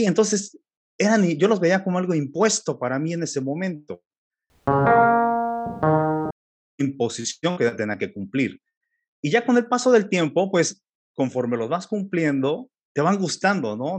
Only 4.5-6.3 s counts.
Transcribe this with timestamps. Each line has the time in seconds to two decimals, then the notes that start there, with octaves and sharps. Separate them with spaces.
4.67 C#3
4.87 A#3
5.83 D#3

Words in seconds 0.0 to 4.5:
Entonces, eran, yo los veía como algo impuesto para mí en ese momento,